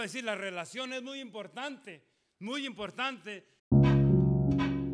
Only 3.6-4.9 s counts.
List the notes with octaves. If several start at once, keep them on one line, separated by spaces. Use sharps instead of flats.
C#2
F#3
C#4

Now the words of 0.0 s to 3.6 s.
decir, la relación es muy importante, muy importante